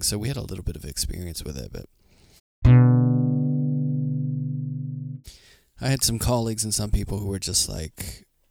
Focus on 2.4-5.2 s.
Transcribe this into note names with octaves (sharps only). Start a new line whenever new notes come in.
B2 D3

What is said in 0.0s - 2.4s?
So we had a little bit of experience with it, but